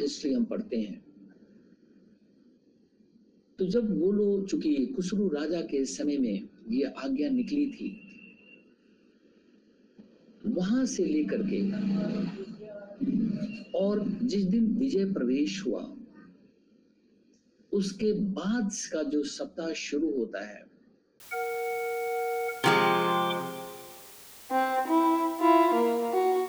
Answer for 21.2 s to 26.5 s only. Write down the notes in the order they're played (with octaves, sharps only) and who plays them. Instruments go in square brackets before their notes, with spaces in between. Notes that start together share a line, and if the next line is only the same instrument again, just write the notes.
[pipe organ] A#4 F#5
[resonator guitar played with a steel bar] C3 F3 G#3 [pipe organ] G5 C6 D6
[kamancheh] C4
E4
E4 F4
A#3
F#4